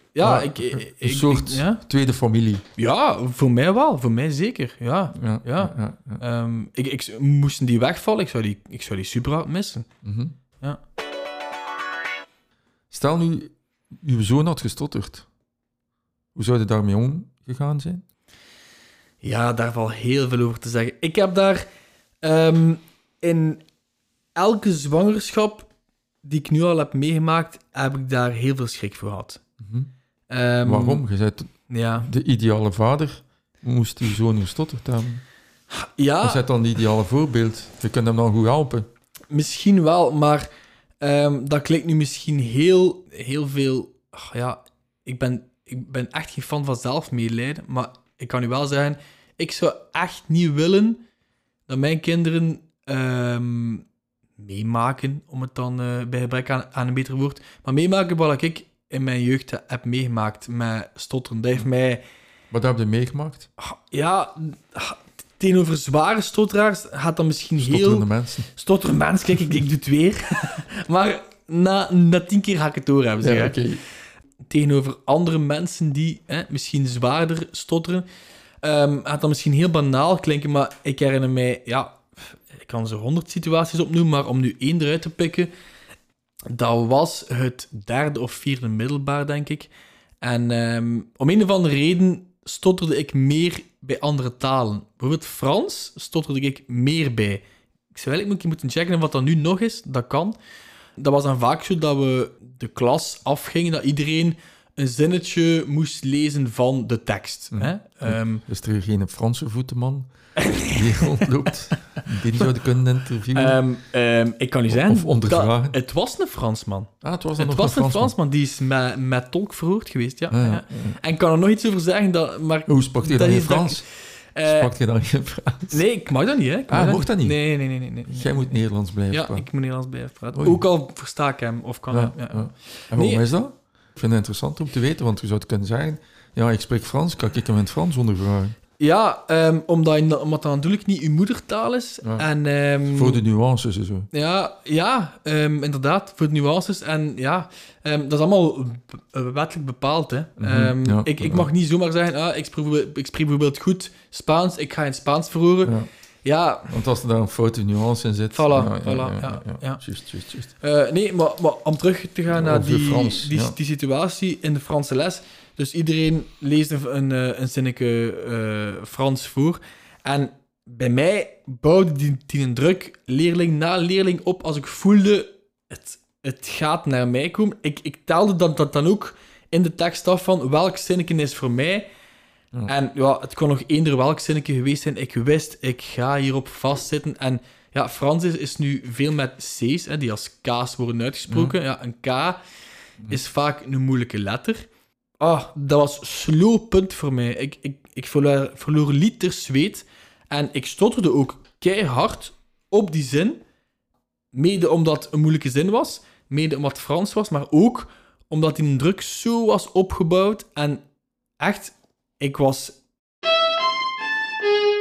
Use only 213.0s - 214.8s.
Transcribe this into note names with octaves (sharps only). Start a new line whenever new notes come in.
E5
C6
A5
G#4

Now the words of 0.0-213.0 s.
ja, ik, ik, een ik- soort- ja? tweede familie. ja, voor mij wel. Voor mij zeker, ja. Ja, Ja. ja, ja. Ehm, ik, ik, moesten die wegvallen, ik zou die, ik zou die super hard missen. Mhm. Ja. Stel nu, uw zoon had gestotterd. Hoe zou je daarmee omgegaan zijn? Ja, daar valt heel veel over te zeggen. Ik heb daar ehm, in elke zwangerschap die ik nu al heb meegemaakt, heb ik daar heel veel schrik voor gehad. Mhm. Ehm, Waarom? Je bent Ja. de ideale vader. Moest uw zoon gestotterd hebben? Ja, Je bent dan het ideale voorbeeld. Je kunt hem dan goed helpen. Misschien wel, maar ehm, dat klinkt nu misschien heel, heel veel. ach ja, ik ben, ik ben echt geen fan van zelfmedelijden, maar ik kan u wel zeggen, ik zou echt niet willen dat mijn kinderen ehm, meemaken, om het dan eh, bij gebrek aan, aan een beter woord, maar meemaken wat ik in mijn jeugd heb meegemaakt met stotteren. Dat heeft mij Wat heb je meegemaakt? ja, tegenover zware stotteraars gaat dat misschien heel... Stotterende mensen. Stottermens, kijk, ik, ik doe het weer. maar na, na tien keer ga ik het door hebben. Zeg, Ja. Tegenover andere mensen die hè, misschien zwaarder stotteren, ehm gaat dat misschien heel banaal klinken, maar ik herinner mij, ja, ik kan zo honderd situaties opnoemen, maar om nu één eruit te pikken, dat was het derde of vierde middelbaar, denk ik. En ehm, om een of andere reden stotterde ik meer bij andere talen. Bijvoorbeeld Frans stotterde ik meer bij. Ik zou eigenlijk moeten checken wat dat nu nog is. Dat kan. Dat was dan vaak zo dat we de klas afgingen, dat iedereen een zinnetje moest lezen van de tekst. Hè? Ehm, Is er geen Franse voetenman die rondloopt? Die die zouden kunnen interviewen? ehm, ehm, ik kan u zeggen, Of ondervragen. dat- het was een Fransman. ah, het was dan Het nog was een Fransman, die is met, met tolk verhoord geweest, ja. Ah, ja, ja. ja. En ik kan er nog iets over zeggen, dat, maar... Hoe sprak je Dat dan in Frans? eh, Sprak je dan geen Frans? nee, ik mag dat niet, hè. Ik Ah, mag mocht dat niet? Nee, nee, nee. nee, nee. Jij moet Nederlands blijven Ja, praten. ik moet Nederlands blijven praten. Oei. Ook al versta ik hem, of kan Ja, hem. Ja. ja. En waarom Nee. is dat? Ik vind het interessant om te weten, want je zou het kunnen zeggen... Ja, ik spreek Frans, kan ik hem in het Frans ondervragen? Ja, ehm, omdat, je, omdat dat natuurlijk niet uw moedertaal is. Ja. En, ehm, Voor de nuances en zo. Ja, ja ehm, inderdaad, voor de nuances. En ja, dat is allemaal eh, wettelijk bepaald. Hè. Mhm, ja, ik, ik mag niet zomaar zeggen, ah, ik, spreek, bijvoorbeeld- ik spreek bijvoorbeeld goed Spaans, ik ga in Spaans verhoren. Ja. Want als er daar een foute nuance in zit... Voilà, voilà, ja, ja. Juist, juist, juist. Eh, nee, maar, maar om terug te gaan naar die, Frans, die, situatie in de Franse les. Dus iedereen leest een, een, eh, een zinnetje eh, Frans voor. En bij mij bouwde die, die een druk leerling na leerling op als ik voelde het, het gaat naar mij komen. Ik, ik telde dat, dat dan ook in de tekst af van welk zinnetje is voor mij. Ja. En ja, het kon nog eender welk zinnetje geweest zijn. Ik wist, ik ga hierop vastzitten. En ja, Frans is, is nu veel met C's, hè, die als K's worden uitgesproken. Ja. een K is vaak een moeilijke letter. Ah, dat was slowpunt voor mij. Ik, ik, ik verloor, verloor liters zweet. En ik stotterde ook keihard op die zin. Mede omdat het een moeilijke zin was. Mede omdat het Frans was. Maar ook omdat die druk zo was opgebouwd. En echt, ik was...